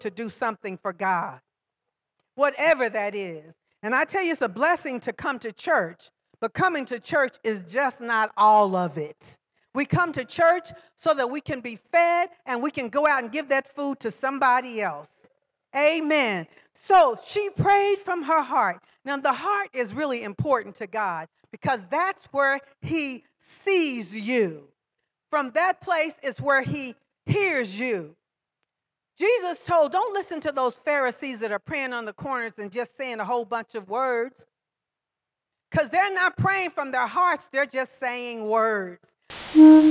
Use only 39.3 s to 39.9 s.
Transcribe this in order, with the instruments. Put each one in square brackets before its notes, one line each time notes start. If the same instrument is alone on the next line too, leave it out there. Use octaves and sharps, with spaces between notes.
[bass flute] D#4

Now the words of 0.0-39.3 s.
to do something for God? Whatever that is. And I tell you, it's a blessing to come to church, but coming to church is just not all of it. We come to church so that we can be fed and we can go out and give that food to somebody else. Amen. So she prayed from her heart. Now, the heart is really important to God because that's where He sees you. From that place is where He hears you. Jesus told, don't listen to those Pharisees that are praying on the corners and just saying a whole bunch of words. Because they're not praying from their hearts, they're just saying words.